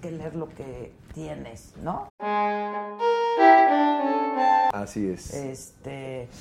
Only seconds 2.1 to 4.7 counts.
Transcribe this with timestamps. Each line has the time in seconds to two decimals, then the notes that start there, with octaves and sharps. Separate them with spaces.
2.21 G#3
3.00 A#4
3.38 E4 G4
3.69 D4
4.00 C#4 A4
4.34 C4 A5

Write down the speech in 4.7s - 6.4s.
Así es. Este,